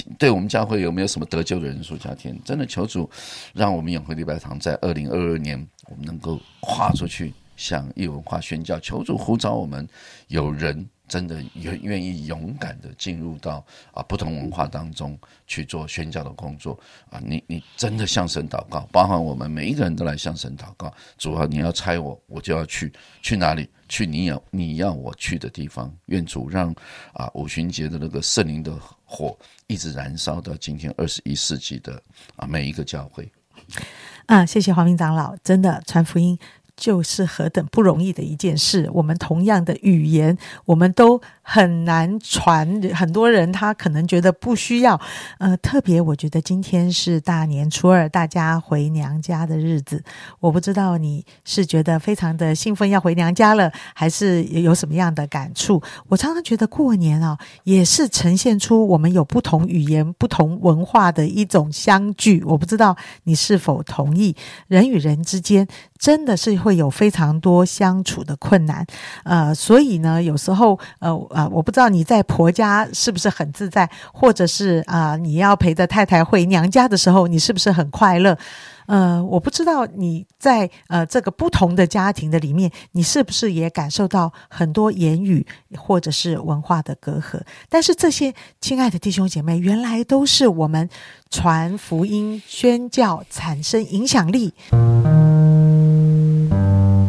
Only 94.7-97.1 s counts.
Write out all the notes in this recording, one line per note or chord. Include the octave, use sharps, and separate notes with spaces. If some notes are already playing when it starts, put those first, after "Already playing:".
A#2
D#3
G2